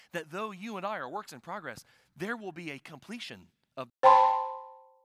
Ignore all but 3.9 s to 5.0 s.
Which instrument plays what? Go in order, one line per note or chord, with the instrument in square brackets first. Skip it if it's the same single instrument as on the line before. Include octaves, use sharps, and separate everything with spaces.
[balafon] C5 G5 A5 B5 C6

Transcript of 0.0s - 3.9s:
That though you and I are works in progress, there will be a completion of